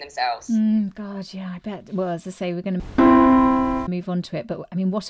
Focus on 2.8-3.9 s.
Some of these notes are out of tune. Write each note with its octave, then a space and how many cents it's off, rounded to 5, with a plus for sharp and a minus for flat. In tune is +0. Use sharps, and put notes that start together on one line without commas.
C4 +0 E4 +15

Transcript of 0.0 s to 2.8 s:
themselves. Mm, God, yeah, I bet. Well, as I say, we're going to